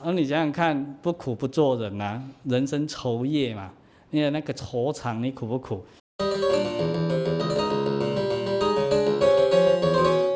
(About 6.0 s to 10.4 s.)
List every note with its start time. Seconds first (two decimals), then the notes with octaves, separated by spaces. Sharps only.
6.20 G3 D#5
6.31 G3 D5
6.42 C#5
6.50 A#2 D4 D5
6.65 A#2
6.79 E2
6.94 E2
7.10 C3
7.26 E2
7.40 C#2 D#5
7.50 D5
7.56 C#2 D#4 D#5
7.71 C#2
7.86 C#2
8.01 A#2
8.17 G3
8.31 A#2
8.47 G3
8.61 G#3 D#4 D#5
8.77 C#3
8.91 G#3 D4 D5
9.07 C#2
9.21 C3 C#4 C#5
9.38 C3
9.52 F3 C#4 C#5
9.67 F3
9.82 E2 C#5
9.94 B2 C5
10.05 C#4 C#5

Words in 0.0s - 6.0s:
而你想想看，不苦不做人啊，人生愁业嘛。你的那个愁肠，你苦不苦？